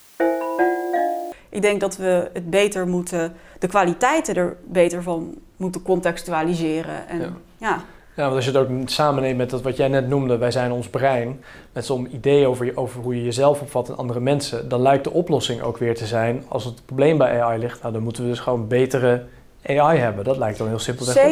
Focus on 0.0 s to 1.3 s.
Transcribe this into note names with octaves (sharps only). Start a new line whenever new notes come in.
E4 A#4 C5 E5 G5 G#5
B5
F4 D5 F#5 A5
D4 D#5 F5